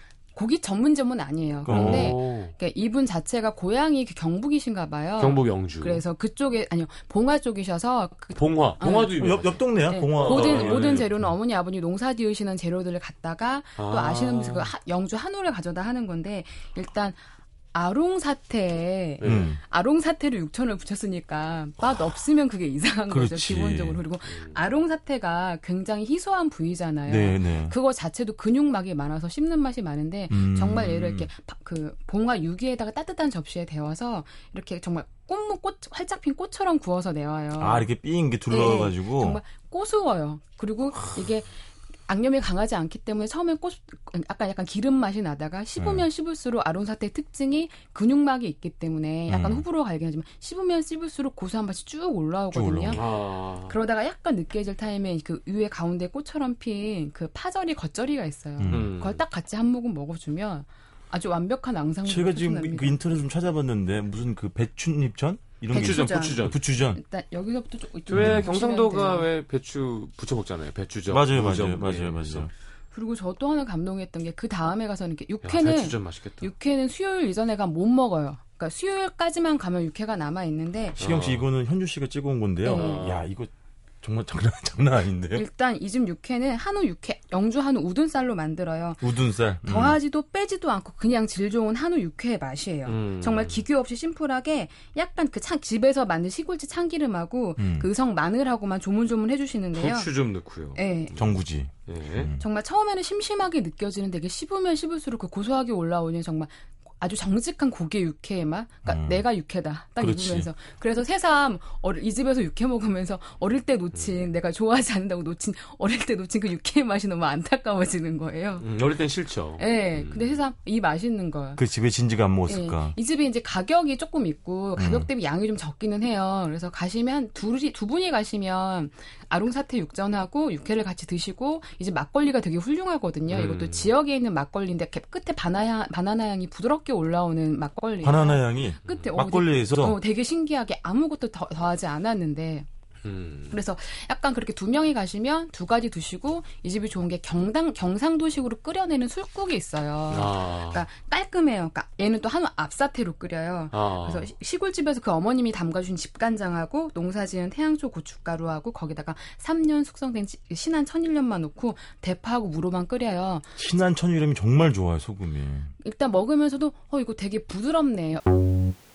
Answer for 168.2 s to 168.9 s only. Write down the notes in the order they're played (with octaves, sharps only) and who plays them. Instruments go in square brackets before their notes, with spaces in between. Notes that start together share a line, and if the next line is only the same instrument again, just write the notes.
[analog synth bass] F#2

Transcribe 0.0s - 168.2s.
고기 전문점은 아니에요. 그런데 오. 그러니까 이분 자체가 고향이 그 경북이신가 봐요. 경북 영주. 그래서 그쪽에 아니요 봉화 쪽이셔서 그 봉화. 봉화도 유명. 옆, 옆 동네야, 네, 공화. 모든 어, 모든 네. 재료는 어머니 아버님 농사 지으시는 재료들을 갖다가 또 아. 아시는 분이 그 하- 영주 한우를 가져다 하는 건데 일단 아롱 사태에 네. 음. 아롱 사태를 육천을 붙였으니까 맛 없으면 그게 이상한 거죠 그렇지. 기본적으로 그리고 아롱 사태가 굉장히 희소한 부위잖아요. 네, 네. 그거 자체도 근육막이 많아서 씹는 맛이 많은데 음. 정말 얘를 이렇게 파- 그 봉화 유기에다가 따뜻한 접시에 데워서 이렇게 정말 꽃무 꽃 활짝 핀 꽃처럼 구워서 내와요. 아, 이렇게 삥게 둘러가가지고. 네, 정말 고소워요. 그리고 이게 양념이 강하지 않기 때문에 처음엔 꽃, 약간 약간 기름 맛이 나다가 씹으면 씹을수록 아롱사태의 특징이 근육막이 있기 때문에 약간 음. 호불호 갈긴 하지만 씹으면 씹을수록 고소한 맛이 쭉 올라오거든요. 쭉 아. 그러다가 약간 느끼해질 타임에 그 위에 가운데 꽃처럼 핀 그 파절이 겉절이가 있어요. 음. 그걸 딱 같이 한 모금 먹어주면 아주 완벽한 앙상블 제가 지금 그 인터넷 좀 찾아봤는데 무슨 그 배춧잎전 이런 부추전, 배추전. 게 부추전. 부추전. 일단 여기서부터 좀 이쪽으로 왜 경상도가. 왜 배추 부쳐 먹잖아요. 배추전. 맞아요, 무전. 맞아요, 예, 맞아요. 맞아요. 그리고 저 또 하나 감동했던 게 그 다음에 가서는 이렇게 야, 육회는 배추전 맛있겠다. 육회는 수요일 이전에 가면 못 먹어요. 그러니까 수요일까지만 가면 육회가 남아 있는데 시경 씨 어. 이거는 현주 씨가 찍어온 건데요. 네. 야 이거 정말 장난 장난 아닌데요. 일단 이 집 육회는 한우 육회, 영주 한우 우둔살로 만들어요. 우둔살. 음. 더하지도 빼지도 않고 그냥 질 좋은 한우 육회의 맛이에요. 음. 정말 기교 없이 심플하게 약간 그 참, 집에서 만든 시골집 참기름하고 음. 그 의성 마늘하고만 조문조문 해주시는데요. 후추 좀 넣고요. 네, 정구지. 예. 음. 정말 처음에는 심심하게 느껴지는 되게 씹으면 씹을수록 그 고소하게 올라오는 정말 아주 정직한 고기의 육회의 맛. 그러니까 음. 내가 육회다. 딱 그렇지. 입으면서. 그래서 새삼 어리- 이 집에서 육회 먹으면서 어릴 때 놓친 음. 내가 좋아하지 않는다고 놓친 어릴 때 놓친 그 육회의 맛이 너무 안타까워지는 거예요. 음, 어릴 땐 싫죠. 예. 음. 근데 새삼 이 맛있는 거예요. 그 집에 진지가 안 먹었을까. 예. 이 집이 이제 가격이 조금 있고 가격 음. 대비 양이 좀 적기는 해요. 그래서 가시면 둘이 두 분이 가시면 아롱사태 육전하고 육회를 같이 드시고 이제 막걸리가 되게 훌륭하거든요. 음. 이것도 지역에 있는 막걸리인데 끝에 바나나 바나나 향이 부드럽게 올라오는 막걸리. 바나나 향이 끝에 어, 막걸리에서 되게, 어, 되게 신기하게 아무것도 더, 더하지 않았는데 음. 그래서 약간 그렇게 두 명이 가시면 두 가지 드시고 이 집이 좋은 게 경당 경상도식으로 끓여내는 술국이 있어요. 아. 그러니까 깔끔해요. 그러니까 얘는 또 한우 앞사태로 끓여요. 아. 그래서 시- 시골집에서 그 어머님이 담가준 집간장하고 농사지은 태양초 고춧가루하고 거기다가 3년 숙성된 지- 신한 천일염만 넣고 대파하고 무로만 끓여요. 신한 천일염이 정말 좋아요 소금이. 일단 먹으면서도 어 이거 되게 부드럽네.